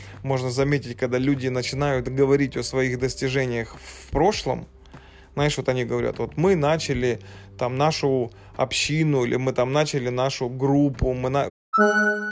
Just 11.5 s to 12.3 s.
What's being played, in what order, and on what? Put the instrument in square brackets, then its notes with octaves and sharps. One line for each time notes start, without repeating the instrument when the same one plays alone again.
[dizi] E6
[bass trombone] G#3 [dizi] F#6